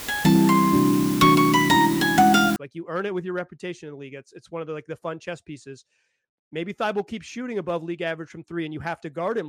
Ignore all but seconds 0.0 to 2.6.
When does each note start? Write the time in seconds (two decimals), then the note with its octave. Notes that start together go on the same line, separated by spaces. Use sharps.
0.08 G#5
0.25 E3 G3 C4 E4 A5
0.49 C6
0.73 C3 E3 A3 D4 F#4
1.21 C3 E3 A3 D4 F#4 C#6
1.37 C#6
1.54 B5
1.70 G#3 C#4 E4 A#5
2.01 G#5
2.18 G#3 C#4 E4 F#5
2.34 F5